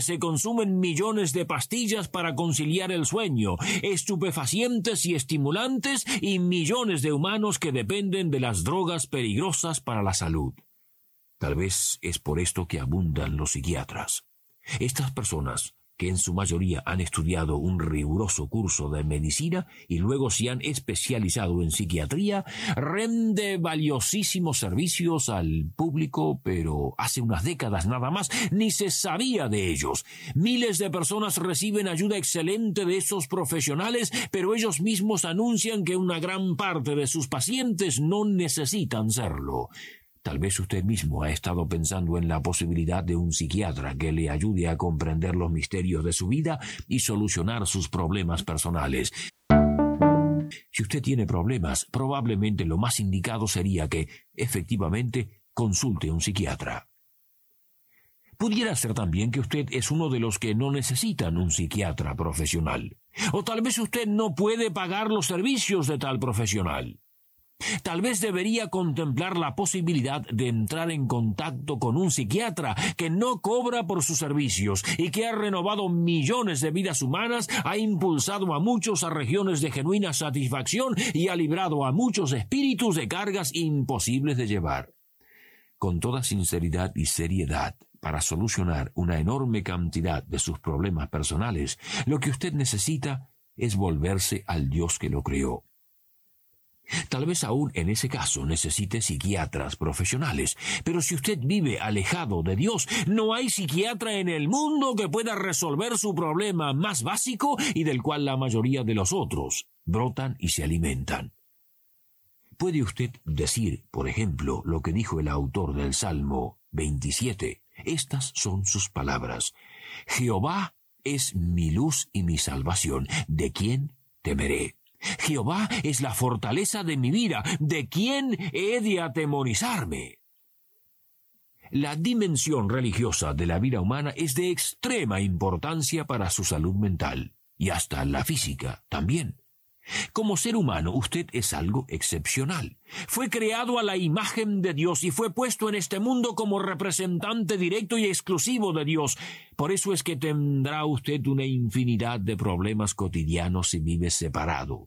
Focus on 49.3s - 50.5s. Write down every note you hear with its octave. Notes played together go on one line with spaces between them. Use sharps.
D2 E5 F#5
D4
F#2 D#3 D4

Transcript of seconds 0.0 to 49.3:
se consumen millones de pastillas para conciliar el sueño, estupefacientes y estimulantes y millones de humanos que dependen de las drogas peligrosas para la salud. Tal vez es por esto que abundan los psiquiatras. Estas personas que en su mayoría han estudiado un riguroso curso de medicina y luego se han especializado en psiquiatría, rende valiosísimos servicios al público, pero hace unas décadas nada más ni se sabía de ellos. Miles de personas reciben ayuda excelente de esos profesionales, pero ellos mismos anuncian que una gran parte de sus pacientes no necesitan serlo. Tal vez usted mismo ha estado pensando en la posibilidad de un psiquiatra que le ayude a comprender los misterios de su vida y solucionar sus problemas personales.